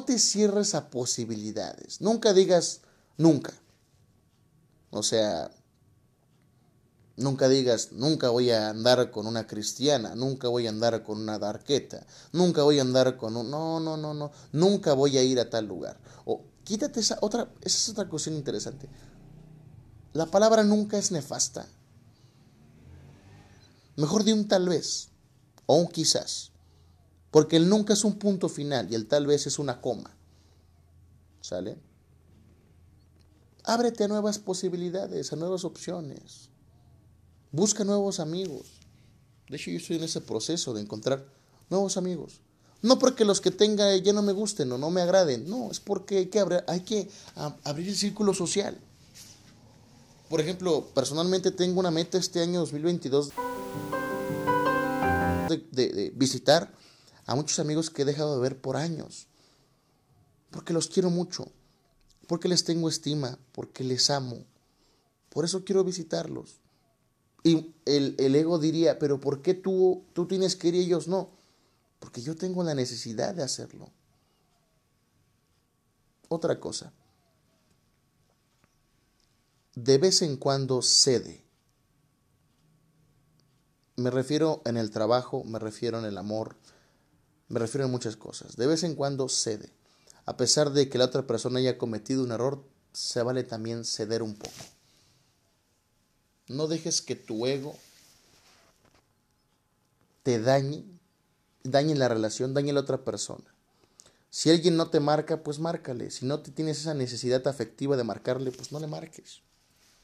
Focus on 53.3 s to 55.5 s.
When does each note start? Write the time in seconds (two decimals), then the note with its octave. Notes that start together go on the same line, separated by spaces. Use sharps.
53.37 C4 B4 B5
53.56 G3
53.74 D3
53.92 C4 C5 C6
54.10 G3
54.29 D3
54.47 D3 B4 B5
54.65 C4 C5 C6
54.84 C4
55.02 F2 G4 G5
55.21 F2